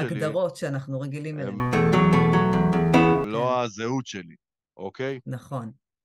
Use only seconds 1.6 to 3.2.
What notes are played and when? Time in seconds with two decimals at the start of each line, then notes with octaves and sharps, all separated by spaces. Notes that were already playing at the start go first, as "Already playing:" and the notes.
Already playing: B2
1.73 E2 A3
1.93 E2 F#3
2.13 B2 A3
2.33 F#3
2.53 E2
2.73 E2
2.93 C#3 B3 E4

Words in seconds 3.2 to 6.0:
הם לא הזהות שלי, אוקיי? נכון.